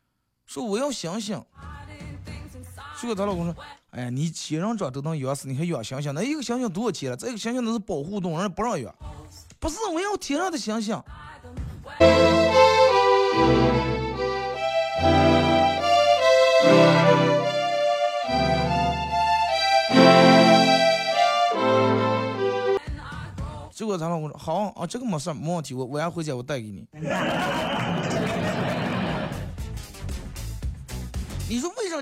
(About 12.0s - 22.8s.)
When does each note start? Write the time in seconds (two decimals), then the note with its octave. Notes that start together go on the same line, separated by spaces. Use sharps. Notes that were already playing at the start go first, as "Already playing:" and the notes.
Already playing: F2 E3 A3 E4 C5 E5
12.51 A4 C5
12.92 G4 B4
13.33 C2 B2 A3 E4
13.74 A4
14.15 G4 B4
14.56 E5 G5
14.97 F2 D3 G3 B3 E4 E5 G5
15.80 D5 F5
16.21 C5 E5
16.62 C3 E3 G3 D4
17.03 B4 D5
17.44 D5 F5
18.26 D2 C3 F3 B3 E5 G5
18.68 F5 A5
19.09 F5 A5
19.50 E5 G5
19.91 C3 F3 A3 C4 E4 E5 G5
21.15 D5 F5
21.55 A2 G3 C4 E4 A4 C5
21.97 A4 C5
22.38 G4 B4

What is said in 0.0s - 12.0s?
说我要星星。结果她老公说，哎呀，你千人掌都能养死，你还养星星？那一个星星多少钱了？这个星星那是保护动物，人不让养。不是，我要天上的星星。